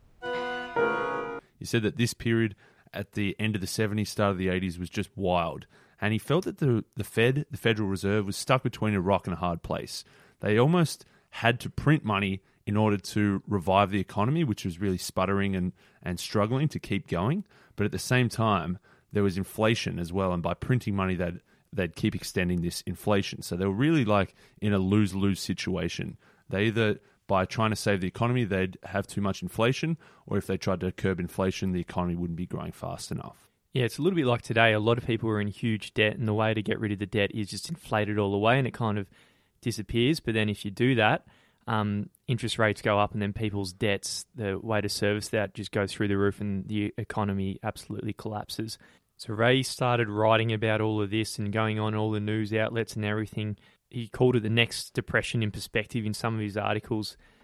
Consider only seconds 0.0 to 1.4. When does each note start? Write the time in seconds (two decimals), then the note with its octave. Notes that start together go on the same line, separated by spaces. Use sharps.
0.22 B3 F4 B4 F#5
0.76 C#4 F4 G#4 A#4 B4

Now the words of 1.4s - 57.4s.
He said that this period at the end of the 70s, start of the 80s was just wild. And he felt that the, the Fed, the Federal Reserve, was stuck between a rock and a hard place. They almost had to print money in order to revive the economy, which was really sputtering and, and struggling to keep going. But at the same time, there was inflation as well. And by printing money, they'd, they'd keep extending this inflation. So they were really like in a lose lose situation. They either by trying to save the economy, they'd have too much inflation, or if they tried to curb inflation, the economy wouldn't be growing fast enough. Yeah, it's a little bit like today. A lot of people are in huge debt, and the way to get rid of the debt is just inflate it all away, and it kind of disappears. But then if you do that, um, interest rates go up, and then people's debts, the way to service that, just goes through the roof, and the economy absolutely collapses. So Ray started writing about all of this and going on all the news outlets and everything he called it the next depression in perspective in some of his articles.